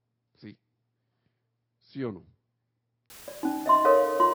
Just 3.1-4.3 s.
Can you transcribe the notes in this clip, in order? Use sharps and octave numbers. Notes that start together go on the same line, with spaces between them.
D5
C#4 D#4
D#5 E5 C6
A4 A#4 C#5 F5
F4 C6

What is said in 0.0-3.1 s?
¿Sí? ¿Sí o no?